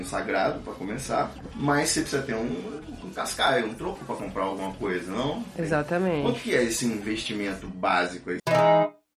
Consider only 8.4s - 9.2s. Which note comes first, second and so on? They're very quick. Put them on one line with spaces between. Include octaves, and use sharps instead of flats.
E3 D#4 D3 G#3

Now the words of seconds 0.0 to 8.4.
sagrado pra começar, mas você precisa ter um, um cascaio, um troco pra comprar alguma coisa, não? Exatamente. Quanto que é esse investimento básico aí?